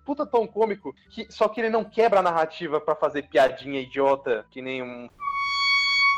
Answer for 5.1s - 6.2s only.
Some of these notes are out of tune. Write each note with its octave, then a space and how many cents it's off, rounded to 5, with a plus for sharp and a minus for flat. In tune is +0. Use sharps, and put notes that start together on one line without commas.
C#6 +15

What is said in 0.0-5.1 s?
puta tom cômico. Que, só que ele não quebra a narrativa pra fazer piadinha idiota, que nem um